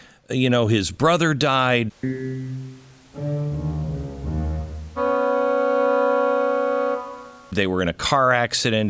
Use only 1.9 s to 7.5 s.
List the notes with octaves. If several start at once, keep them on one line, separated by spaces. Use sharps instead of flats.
C3
D3
D#2
C#2
D#2
B3 C#4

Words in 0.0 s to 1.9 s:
you know, his brother died.